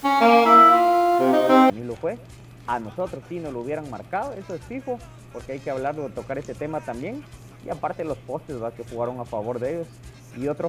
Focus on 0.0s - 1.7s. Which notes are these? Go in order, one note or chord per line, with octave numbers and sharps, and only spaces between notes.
C#4
A#3
E4
F4
C3
D#4
C4